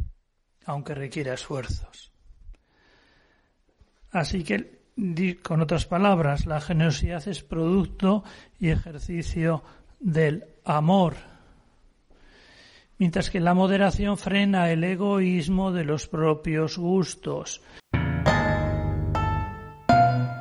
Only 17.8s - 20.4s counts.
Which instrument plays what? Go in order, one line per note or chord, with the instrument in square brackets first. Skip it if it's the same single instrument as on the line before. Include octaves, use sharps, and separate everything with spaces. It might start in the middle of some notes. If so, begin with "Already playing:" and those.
[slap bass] E2 A#2 C#3
[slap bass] G1 D#2 G#2 [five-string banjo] G#3 D#5 A5
[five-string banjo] A4
[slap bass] B2 B3 [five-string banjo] F5